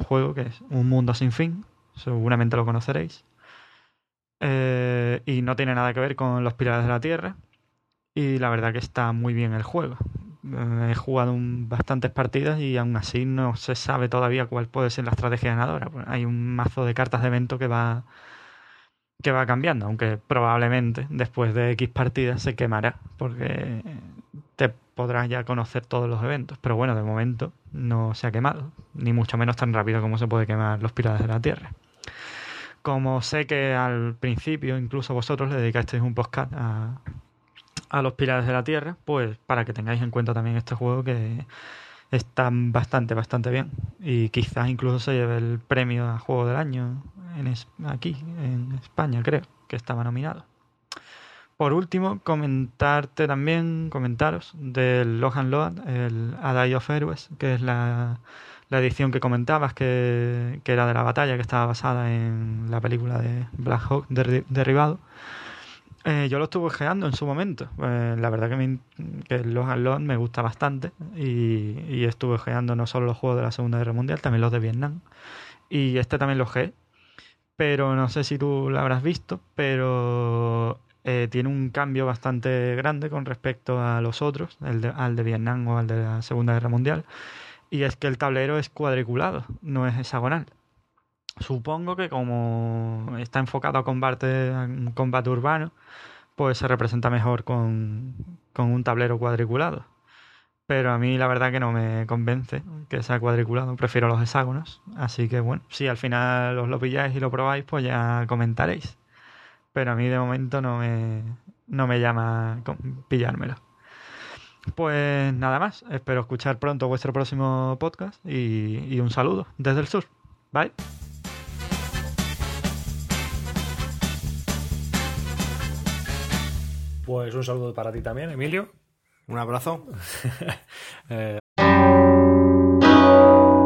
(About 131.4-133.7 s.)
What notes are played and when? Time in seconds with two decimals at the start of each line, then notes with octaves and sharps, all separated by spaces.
131.58 F#2 G3
132.81 C#4 D#4 E4 B4